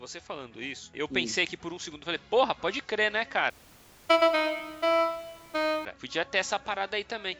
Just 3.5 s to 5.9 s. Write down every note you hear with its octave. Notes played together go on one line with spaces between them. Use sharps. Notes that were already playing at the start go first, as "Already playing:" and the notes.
E4
E4
D#4
E4
D#4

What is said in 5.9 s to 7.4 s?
Podia ter essa parada aí também.